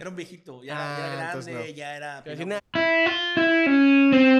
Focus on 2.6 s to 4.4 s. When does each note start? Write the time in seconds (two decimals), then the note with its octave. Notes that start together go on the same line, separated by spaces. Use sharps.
2.75 E4
3.06 F4
3.37 E4
3.66 C#4
4.12 C4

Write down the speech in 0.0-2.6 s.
Era un viejito, ya, Ah, ya era entonces grande, no. ya era... Nada, pelado.